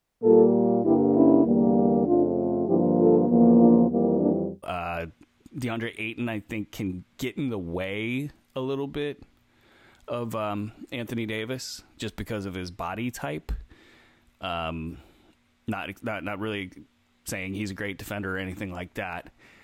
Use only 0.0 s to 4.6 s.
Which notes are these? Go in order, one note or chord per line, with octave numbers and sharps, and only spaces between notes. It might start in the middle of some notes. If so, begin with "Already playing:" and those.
A#2 G3 A#3 F4 A4
G2 D3 G3 A#3 E4 G4
C#4 E4
E2 D3 G3 A#3
F2 C#3 F3 A3 D4 F4
G2 D3 F3 A#3 E4 G4
F4 A4
E2 C#3 F3 A#3
D4 F4
F2 E3 G3 A#3
A#3 D4